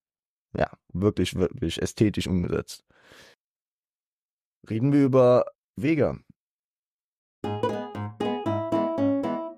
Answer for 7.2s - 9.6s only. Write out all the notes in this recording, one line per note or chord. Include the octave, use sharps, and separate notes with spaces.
G#2 G#4
B4
G#3 B3 G#4
G#2
G#3 B3 G#4
G#2 E4
E3 G#3 B3 E4
G#2 C#4
E3 G#3 B3 E4